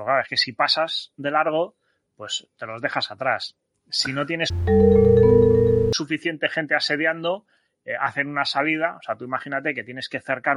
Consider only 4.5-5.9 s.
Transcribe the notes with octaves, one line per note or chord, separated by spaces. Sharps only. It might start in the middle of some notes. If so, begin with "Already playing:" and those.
Already playing: F2
G3 A4
A#4
A#2 A4
A#4
A4
B3
A#4
A4
A#2 A#4
A4